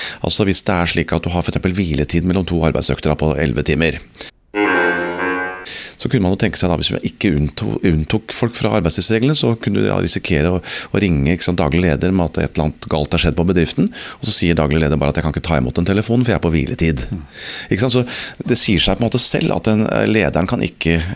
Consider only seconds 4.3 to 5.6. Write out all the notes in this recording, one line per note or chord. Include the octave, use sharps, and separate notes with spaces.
G#2
F#2
F2
F2
F#2